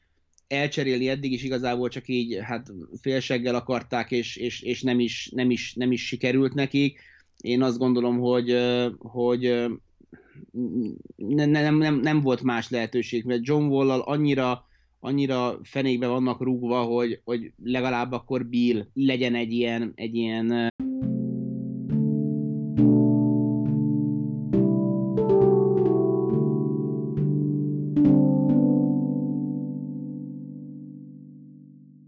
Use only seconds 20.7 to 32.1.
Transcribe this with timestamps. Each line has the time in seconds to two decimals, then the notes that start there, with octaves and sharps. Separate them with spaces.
20.80 C4
21.02 C3 F#3 A3
21.90 D3 A3
22.77 B2 A3 D4
23.66 D3 A3
24.53 C3 G3 E4
25.17 A4
25.29 G4
25.41 C3 G3 F#4
25.77 F#4
25.86 E4
26.29 D3 A3
27.17 D3 G3
27.97 D4
28.05 D3 G3 C4
28.49 B3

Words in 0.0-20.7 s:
elcserélni eddig is igazából csak így hát félseggel akarták, és, és, és nem, is, nem, is, nem is sikerült nekik. Én azt gondolom, hogy, hogy nem, nem, nem, nem volt más lehetőség, mert John Wall-al annyira, annyira fenékbe vannak rúgva, hogy, hogy legalább akkor Bill legyen egy ilyen, egy ilyen